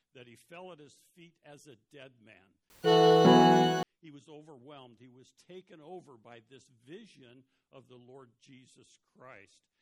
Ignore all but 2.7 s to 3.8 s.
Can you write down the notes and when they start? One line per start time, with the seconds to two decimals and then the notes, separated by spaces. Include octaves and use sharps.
2.84 E3 F#4 A4 F#6
3.25 F#3 B3 G#5